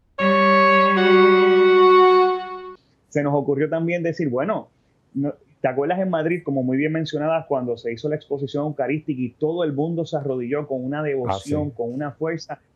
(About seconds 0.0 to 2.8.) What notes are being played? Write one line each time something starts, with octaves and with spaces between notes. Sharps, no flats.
G3 C#5
F#4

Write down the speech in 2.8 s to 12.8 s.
se nos ocurrió también decir, bueno, ¿te acuerdas en Madrid, como muy bien mencionadas, cuando se hizo la exposición eucarística y todo el mundo se arrodilló con una devoción, ah, con una fuerza?